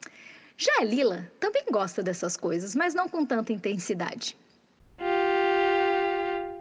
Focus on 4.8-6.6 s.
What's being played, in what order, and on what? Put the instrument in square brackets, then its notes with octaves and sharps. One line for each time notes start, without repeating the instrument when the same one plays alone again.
[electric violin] F4 G4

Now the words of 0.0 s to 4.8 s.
Já a Lila também gosta dessas coisas, mas não com tanta intensidade.